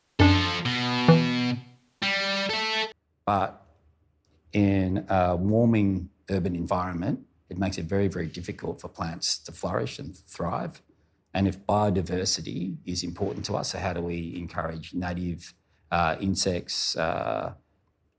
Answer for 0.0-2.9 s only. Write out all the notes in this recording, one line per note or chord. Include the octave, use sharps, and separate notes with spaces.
F#2 F3 D4 A4
B2
E3
G3
A4 E5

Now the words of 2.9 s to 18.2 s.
But in a warming urban environment, it makes it very, very difficult for plants to flourish and thrive. And if biodiversity is important to us, so how do we encourage native uh, insects, uh,